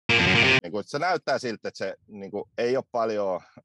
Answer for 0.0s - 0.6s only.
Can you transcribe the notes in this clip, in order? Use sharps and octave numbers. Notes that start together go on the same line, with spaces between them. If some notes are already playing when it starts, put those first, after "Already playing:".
A#2
F2
F#2
A#2
C3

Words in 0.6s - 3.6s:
Niin kuin, se näyttää siltä, että se niin kuin, ei ole paljon